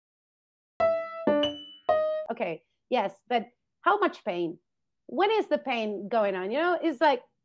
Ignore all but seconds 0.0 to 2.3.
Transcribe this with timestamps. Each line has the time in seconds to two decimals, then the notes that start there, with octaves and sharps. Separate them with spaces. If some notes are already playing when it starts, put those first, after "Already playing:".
0.80 E5
1.27 D4
1.43 F#7
1.89 D#5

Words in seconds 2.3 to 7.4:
Okay, yes, but how much pain? When is the pain going on? You know, it's like